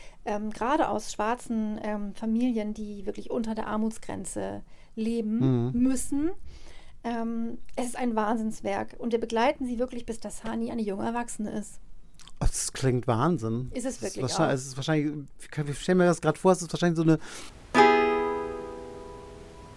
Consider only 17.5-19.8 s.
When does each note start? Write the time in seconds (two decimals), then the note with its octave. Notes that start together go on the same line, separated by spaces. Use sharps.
17.74 B3 E4 G4 G#4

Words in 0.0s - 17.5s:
ähm, gerade aus schwarzen ähm, Familien, die wirklich unter der Armutsgrenze leben mhm. müssen. Ähm, es ist ein Wahnsinnswerk und wir begleiten sie wirklich, bis Dasani eine junge Erwachsene ist. Das klingt Wahnsinn. Ist es wirklich? Es ist wahrscheinlich, es ist wahrscheinlich ich stelle mir das gerade vor, es ist wahrscheinlich so eine,